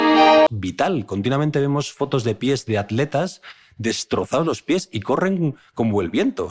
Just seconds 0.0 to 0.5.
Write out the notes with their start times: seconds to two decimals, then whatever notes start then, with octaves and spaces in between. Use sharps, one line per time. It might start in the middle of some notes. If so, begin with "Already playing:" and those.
Already playing: A#3 D#4 G#4
0.14 D#5 G5